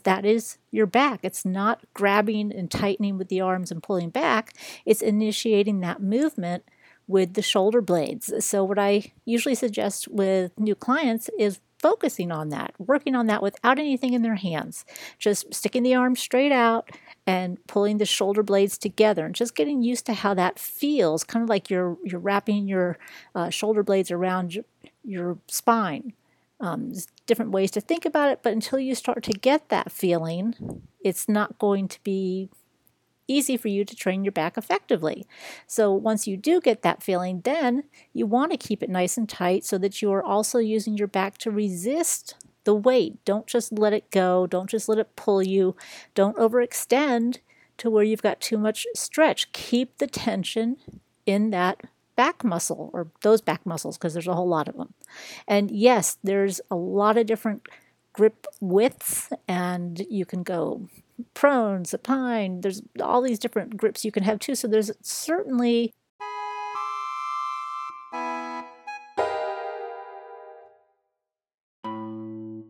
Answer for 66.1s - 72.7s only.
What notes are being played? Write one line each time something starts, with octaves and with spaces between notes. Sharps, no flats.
G#4 G#5 B5
C6 D6 E6
B3 E4 E5 G#5
G#5
G4 G#4 A#4 B4 D#5 F5
A2 B5